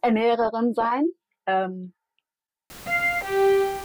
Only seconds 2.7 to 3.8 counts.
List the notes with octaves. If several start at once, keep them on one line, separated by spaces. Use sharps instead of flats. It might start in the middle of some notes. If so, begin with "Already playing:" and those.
F5
G4